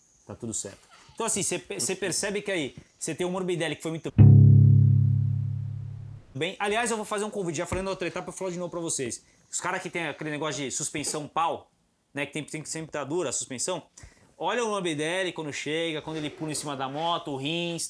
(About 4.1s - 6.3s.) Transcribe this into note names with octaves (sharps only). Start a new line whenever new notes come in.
G#2 C#3